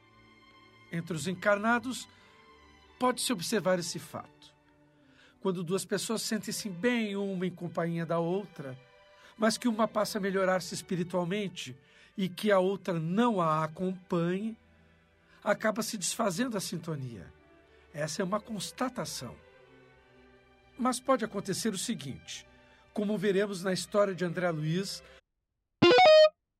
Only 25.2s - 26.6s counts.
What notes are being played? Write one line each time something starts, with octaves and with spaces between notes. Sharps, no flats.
F4
B4
F#5
D#5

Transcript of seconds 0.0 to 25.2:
Entre os encarnados, pode-se observar esse fato. Quando duas pessoas sentem-se bem uma em companhia da outra, mas que uma passa a melhorar-se espiritualmente e que a outra não a acompanhe, acaba se desfazendo a sintonia. Essa é uma constatação. Mas pode acontecer o seguinte, como veremos na história de André Luiz,